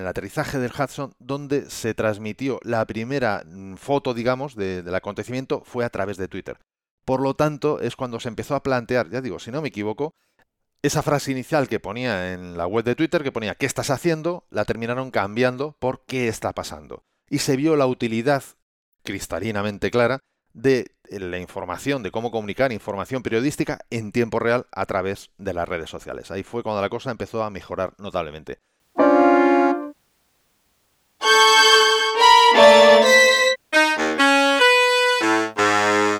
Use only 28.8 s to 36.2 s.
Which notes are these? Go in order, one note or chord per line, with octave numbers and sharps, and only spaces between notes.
C#4 D4 F4 C5 D5
A4 C#6 G6
A#4 B5
A3 A#3 D5 A6
C5 B6
D#4
D#2
C#4
B4
A2
G#2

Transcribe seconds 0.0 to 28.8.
el aterrizaje del Hudson, donde se transmitió la primera mm, foto, digamos, del acontecimiento, fue a través de Twitter. Por lo tanto, es cuando se empezó a plantear, ya digo, si no me equivoco, esa frase inicial que ponía en la web de Twitter, que ponía ¿qué estás haciendo?, la terminaron cambiando por ¿qué está pasando? Y se vio la utilidad cristalinamente clara de la información, de cómo comunicar información periodística en tiempo real a través de las redes sociales. Ahí fue cuando la cosa empezó a mejorar notablemente.